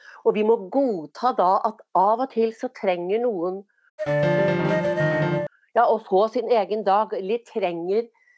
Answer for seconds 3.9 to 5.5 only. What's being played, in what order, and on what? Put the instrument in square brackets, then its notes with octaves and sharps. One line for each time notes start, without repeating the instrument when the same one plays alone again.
[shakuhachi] D#5
[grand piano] D3 [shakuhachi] D5
[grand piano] F3
G3
F3
D#3
G3
[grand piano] F3 [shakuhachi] D#5
[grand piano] F3 [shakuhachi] D5
[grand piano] D#3 [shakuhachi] D#5
[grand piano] D3
F3
[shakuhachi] D5